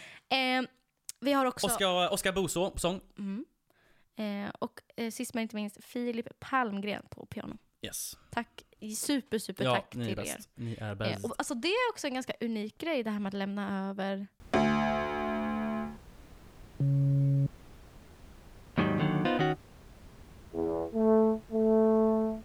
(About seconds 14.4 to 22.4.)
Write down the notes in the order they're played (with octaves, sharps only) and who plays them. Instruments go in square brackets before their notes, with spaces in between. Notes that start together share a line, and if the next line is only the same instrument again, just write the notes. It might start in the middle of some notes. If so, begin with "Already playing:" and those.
[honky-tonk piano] D2
[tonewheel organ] C#3
[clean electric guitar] D#2 G#2 D#3 F#3 G3
D#2 D3 D#3 F#3
B3 D#4 F4 C5
D#3 C#4 F#4
[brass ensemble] E2
A3
A3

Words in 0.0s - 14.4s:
Ja. Eh, vi har också... Oskar, Oskar Boso på sång. Mm. Eh, och eh, sist men inte minst Filip Palmgren på piano. Yes. Tack, super, super Ja, tack ni är till er. Ni är Eh, bäst. och, alltså, det är också en ganska unik grej det här med att lämna över